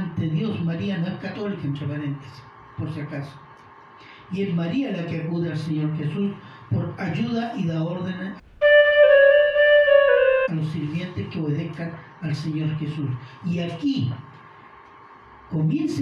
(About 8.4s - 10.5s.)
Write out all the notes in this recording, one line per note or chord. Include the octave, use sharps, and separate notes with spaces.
D5
D5
C5
C#5
D5
D5
C#5
B4
C5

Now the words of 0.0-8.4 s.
ante Dios. María no es católica, entre paréntesis, por si acaso. Y es María la que acude al Señor Jesús por ayuda y da órdenes